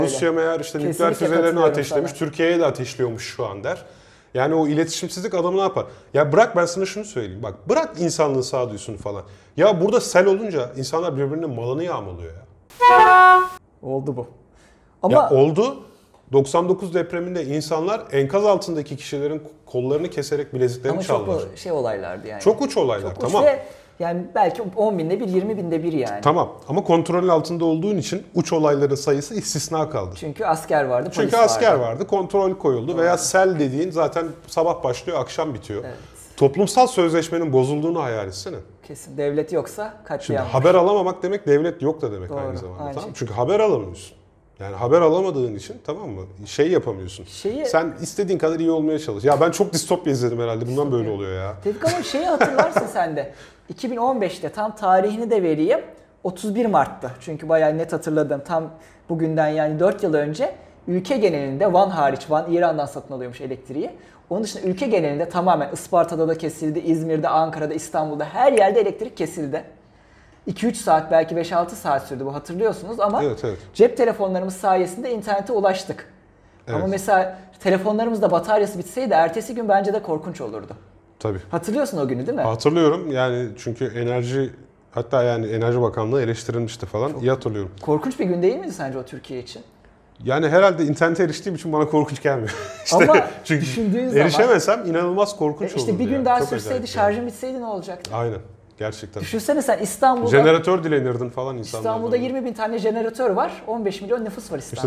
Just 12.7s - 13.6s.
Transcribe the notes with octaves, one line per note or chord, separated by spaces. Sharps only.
B4
F#4
A4
F#4